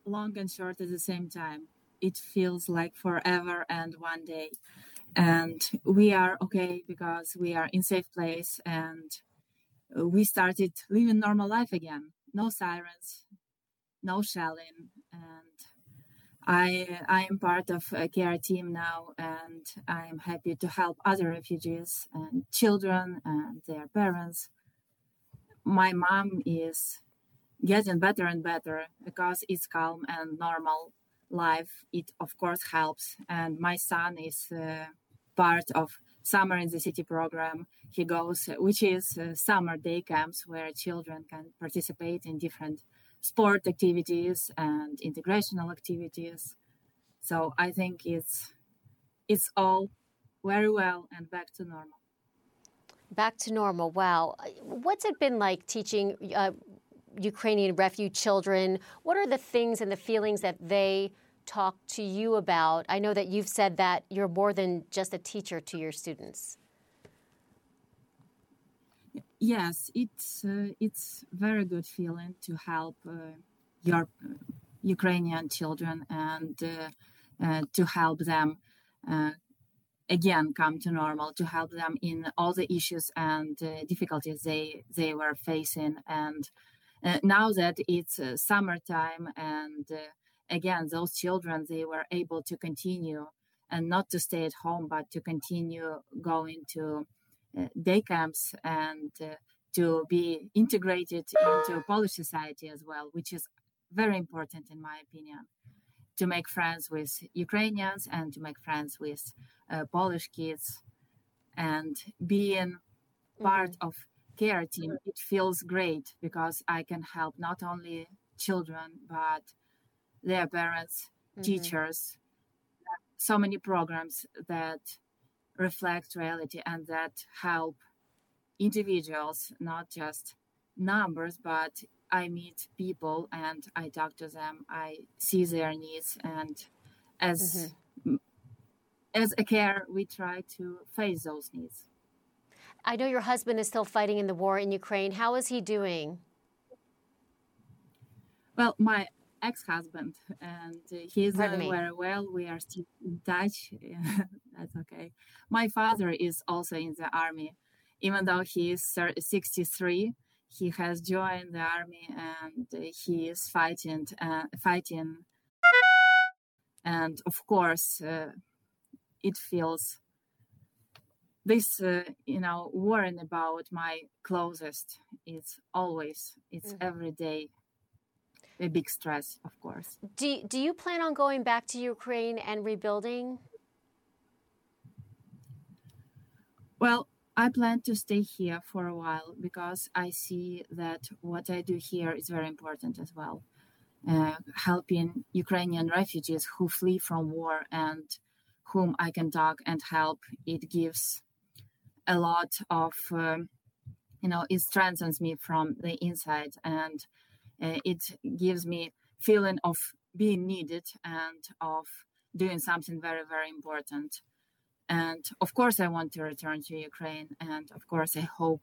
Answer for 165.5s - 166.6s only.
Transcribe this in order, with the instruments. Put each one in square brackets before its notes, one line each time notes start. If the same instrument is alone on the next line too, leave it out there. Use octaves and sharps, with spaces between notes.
[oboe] F5
B4
F#5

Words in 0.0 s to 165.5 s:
long and short at the same time. It feels like forever and one day. And we are okay because we are in safe place and we started living normal life again. No sirens no shelling. And i i am part of a care team now and i am happy to help other refugees and children and their parents. My mom is getting better and better because it's calm and normal life it of course helps. And my son is uh, part of summer in the city program. He goes which is uh, summer day camps where children can participate in different sport activities and integrational activities. So i think it's it's all very well and back to normal. Back to normal. Wow what's it been like teaching uh, ukrainian refugee children what are the things and the feelings that they talk to you about? I know that you've said that you're more than just a teacher to your students. Yes, it's uh, it's very good feeling to help uh, your uh, Ukrainian children and uh, uh, to help them again come to normal, to help them in all the issues and difficulties they they were facing. And now that it's summertime and again those children they were able to continue and not to stay at home but to continue going to uh, day camps and uh, to be integrated into polish society as well which is very important in my opinion to make friends with ukrainians and to make friends with uh, polish kids and being mm-hmm. part of care team it feels great because i can help not only children but their parents, mm-hmm. teachers, so many programs that reflect reality and that help individuals, not just numbers, but I meet people and I talk to them. I see their needs, and as mm-hmm. as a care, we try to face those needs. I know your husband is still fighting in the war in Ukraine. How is he doing? Well, my ex-husband, and he's doing very well. We are still in touch. That's okay. My father is also in the army, even though he is 63. He has joined the army and he is fighting, uh, fighting,